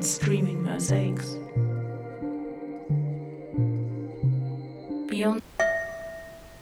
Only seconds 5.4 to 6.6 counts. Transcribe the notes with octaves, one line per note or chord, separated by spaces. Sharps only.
E5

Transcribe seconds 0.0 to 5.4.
streaming mosaics. Beyond